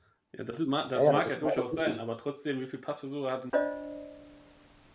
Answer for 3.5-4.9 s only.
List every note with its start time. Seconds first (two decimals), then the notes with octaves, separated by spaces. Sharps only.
3.53 D4 F4 C5 D5 D#5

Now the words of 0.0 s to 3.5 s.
Ja, das, ist, das ja, mag ja durchaus sein, aber trotzdem, wie viele Passversuche hat